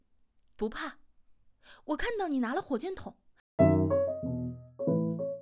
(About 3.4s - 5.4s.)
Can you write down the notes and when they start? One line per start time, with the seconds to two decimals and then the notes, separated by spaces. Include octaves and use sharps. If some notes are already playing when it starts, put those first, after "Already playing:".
3.59 F#2 D#3 E5
3.90 C#5
4.07 D#5
4.22 E2 B2
4.79 C#5
4.87 A2 E3 B4
5.19 C#5